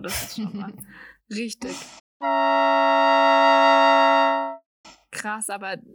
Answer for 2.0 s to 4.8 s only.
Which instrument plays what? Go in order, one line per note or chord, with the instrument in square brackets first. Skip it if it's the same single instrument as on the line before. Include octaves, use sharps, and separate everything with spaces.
[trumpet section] C#4 E5 A#5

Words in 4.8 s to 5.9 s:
krass. Aber